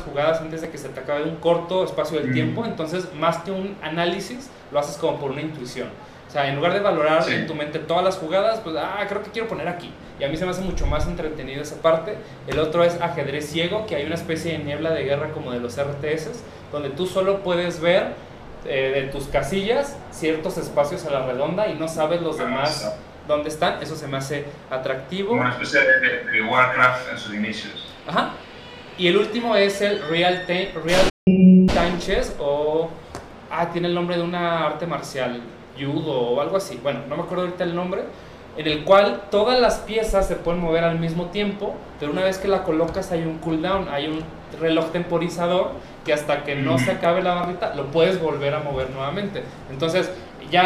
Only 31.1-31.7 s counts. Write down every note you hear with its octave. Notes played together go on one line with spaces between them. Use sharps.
F#3